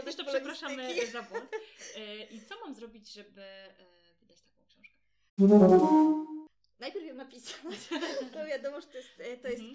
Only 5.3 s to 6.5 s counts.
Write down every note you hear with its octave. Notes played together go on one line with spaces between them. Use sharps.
G3
G#3
F#3
F#4
D#4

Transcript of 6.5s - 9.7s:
Najpierw ją napisać, to wiadomo, że to jest, e, to jest mhm.